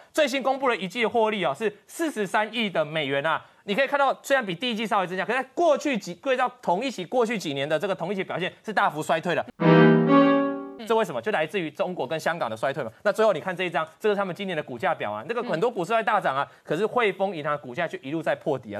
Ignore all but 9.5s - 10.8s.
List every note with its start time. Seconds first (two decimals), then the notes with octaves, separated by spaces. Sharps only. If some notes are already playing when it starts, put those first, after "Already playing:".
9.61 E3 G3 A#3 D#4 G4
10.07 C#4 G4 C#5